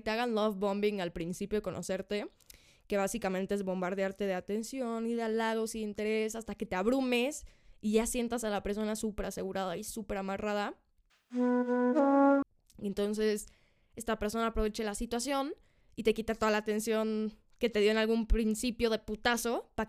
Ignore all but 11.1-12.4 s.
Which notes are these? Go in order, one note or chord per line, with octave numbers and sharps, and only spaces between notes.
B3
B3
D#4
C#4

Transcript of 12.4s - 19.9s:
Entonces, esta persona aprovecha la situación y te quita toda la atención que te dio en algún principio de putazo para